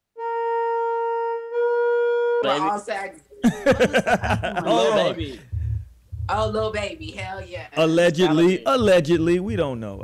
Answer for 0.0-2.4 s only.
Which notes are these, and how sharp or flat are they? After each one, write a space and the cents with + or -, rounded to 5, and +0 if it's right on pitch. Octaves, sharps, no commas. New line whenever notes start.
A#4 -10
A#4 +40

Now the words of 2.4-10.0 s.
were all sag. Hold Lil on. baby. Oh, Lil Baby, hell yeah. Allegedly, allegedly, we don't know.